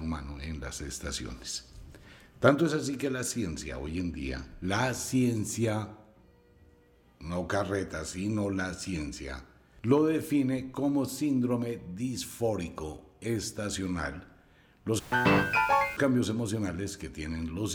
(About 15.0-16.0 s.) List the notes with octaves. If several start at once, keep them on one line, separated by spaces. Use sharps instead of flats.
B2 A5 F#6 G6
A#1 G2 D3 B4 E7
G6
A5 B5 F6 D7 D#7
C#5 G#5 A5 C#6
C7